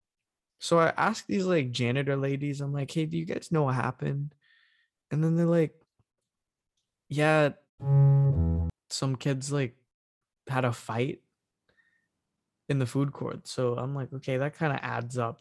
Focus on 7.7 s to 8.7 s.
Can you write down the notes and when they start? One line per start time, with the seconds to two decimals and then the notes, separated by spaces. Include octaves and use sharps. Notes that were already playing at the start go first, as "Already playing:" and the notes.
7.83 C#3
8.35 E2